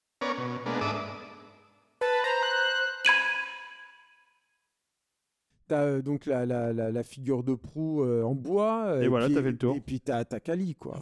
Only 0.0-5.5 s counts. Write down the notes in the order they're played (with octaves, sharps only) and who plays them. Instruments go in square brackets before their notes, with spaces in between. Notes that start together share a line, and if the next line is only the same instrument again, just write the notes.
[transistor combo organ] B3 C#4 A#4 C#5 D5
B2
G#3 A#3 B3 D4
G#2 D4 A4 E5 D6 D#6
[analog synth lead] B4 [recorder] A5
[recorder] C5 [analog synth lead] A#5
[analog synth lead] F#6
[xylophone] B5 G#6 D#7 F#7